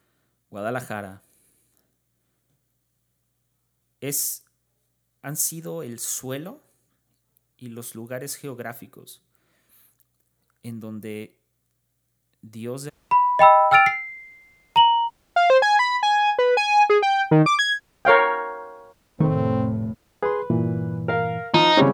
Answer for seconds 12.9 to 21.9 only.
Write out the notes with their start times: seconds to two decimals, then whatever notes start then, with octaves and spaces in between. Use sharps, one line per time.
13.11 B5
13.39 D#5 G5 B5 E6
13.71 G5 E6 F6 A6 D7 F7
13.86 C7
14.76 A#5 F#7
15.36 F5
15.50 C5
15.62 G#5
15.79 B5
16.03 G#5
16.39 B4
16.57 G#5
16.90 G#4
17.02 G5
17.31 D#3
17.46 D6
17.59 G#6
18.05 A#4 C#5 F5 G5
19.20 F1 A2 D#3 A3 C4
20.23 G#4 B4 C6
20.50 G2 A#2 E3
21.08 A#4 F5
21.54 F3 D#4
21.77 C#3 G3 G#3 C4 C#4 E4